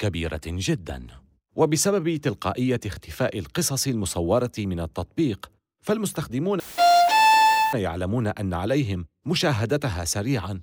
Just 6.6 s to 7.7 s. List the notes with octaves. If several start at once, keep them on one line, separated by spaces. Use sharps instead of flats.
F5
A5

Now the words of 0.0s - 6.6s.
كبيرة جدا. وبسبب تلقائية اختفاء القصص المصورة من التطبيق فالمستخدمون